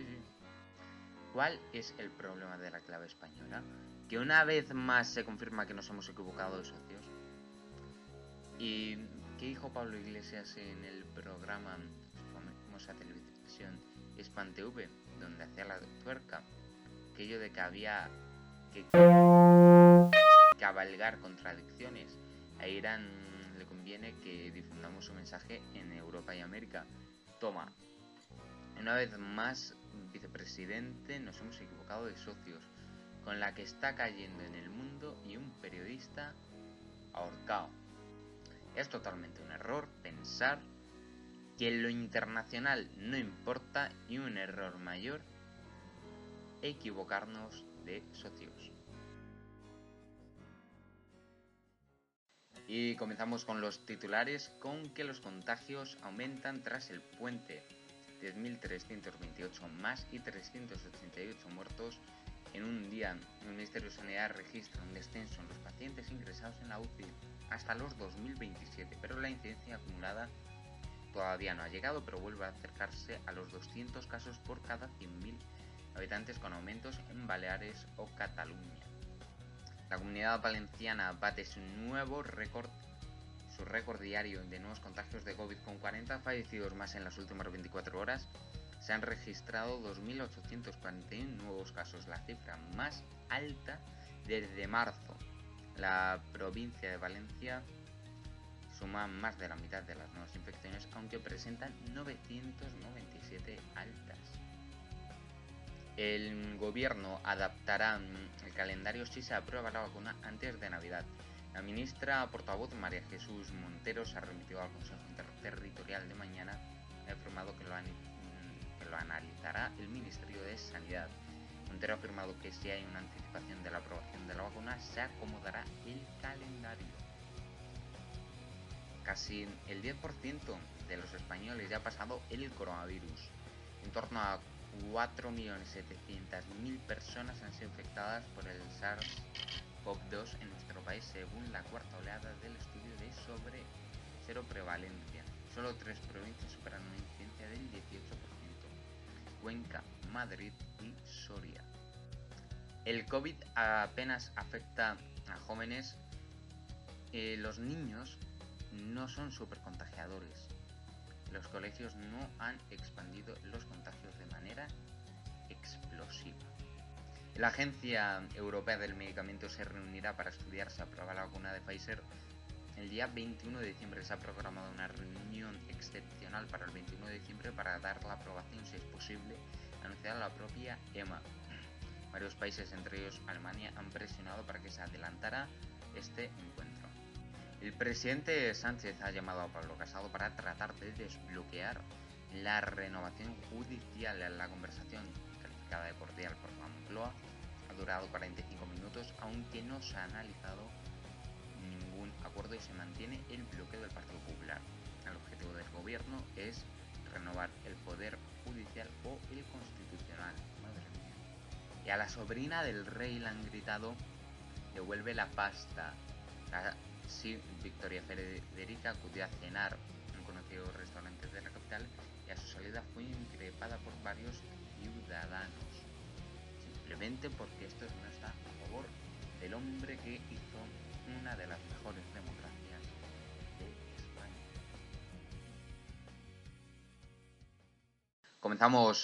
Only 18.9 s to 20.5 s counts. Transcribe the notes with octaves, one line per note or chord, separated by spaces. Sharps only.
F3
D#5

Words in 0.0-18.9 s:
sí. ¿Cuál es el problema de la clave española? Que una vez más se confirma que nos hemos equivocado de socios. Y ¿Qué dijo Pablo Iglesias en el programa famosa televisión Span TV, donde hacía la tuerca? Aquello de que había que